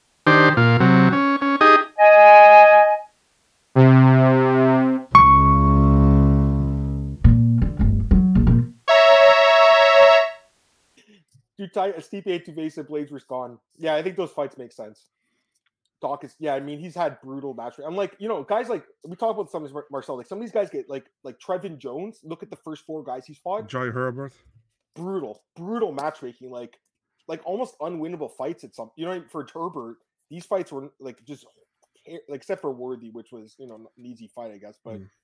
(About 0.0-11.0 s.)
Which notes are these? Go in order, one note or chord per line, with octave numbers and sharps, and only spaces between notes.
D#3 D4 G4 C5
A#2 F4
C3 F#3
C#4
C#4
D#4 G4 G#4 D#5
D#5 G#5
C3
C#2 C#6
A#2
D3
D1 G1
F#3
A#1
A#2 F3
C#5 E5 A#5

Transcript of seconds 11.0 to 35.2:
Dude, tight, steep, Stipe Tuivasa Blaydes was Gane. Yeah, I think those fights make sense. Doc is yeah. I mean, he's had brutal match. I'm like, you know, guys like we talk about some of these Marcel. Like some of these guys get like like Trevin Jones. Look at the first four guys he's fought. Jai Herbert. Brutal, brutal matchmaking. Like like almost unwinnable fights at some. You know, for Herbert, these fights were like just like except for Worthy, which was you know an easy fight, I guess. But mm.